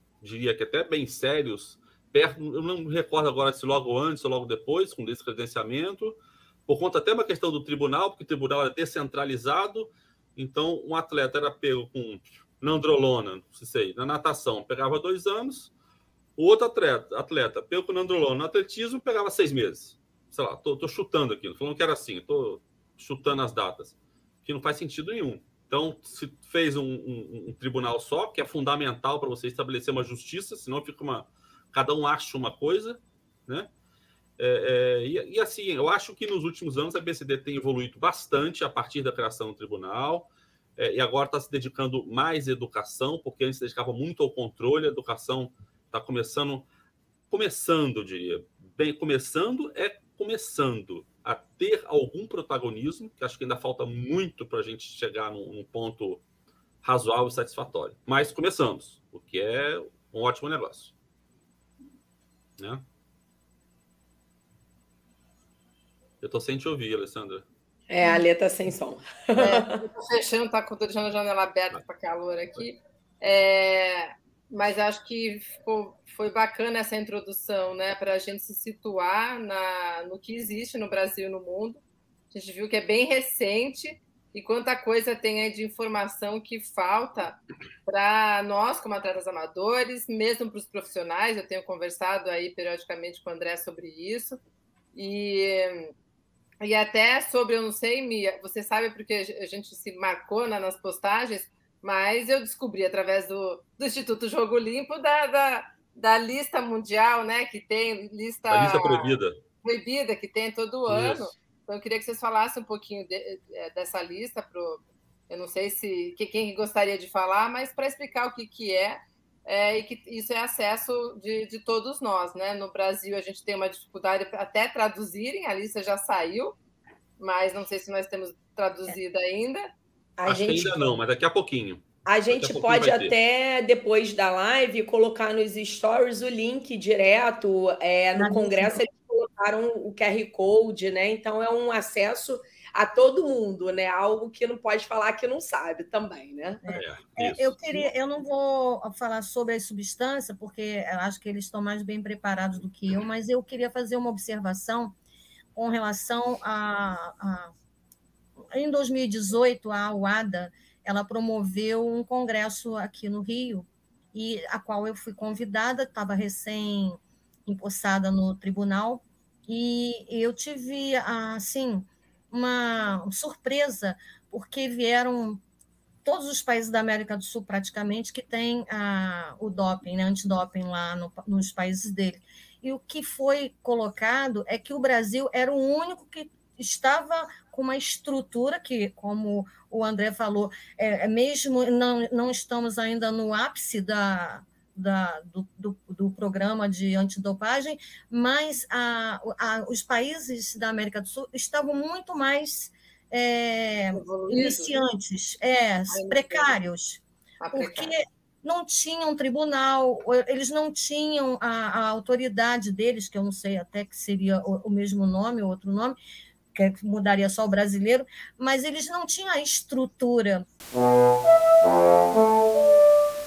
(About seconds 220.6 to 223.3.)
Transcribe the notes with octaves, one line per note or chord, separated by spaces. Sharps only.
B2
E5
F2
A3
D5